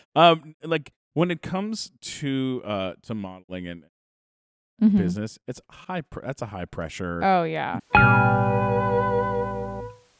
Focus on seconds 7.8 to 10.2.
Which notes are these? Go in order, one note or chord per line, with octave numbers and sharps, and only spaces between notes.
A1 B2 G3 B4 G#5 F6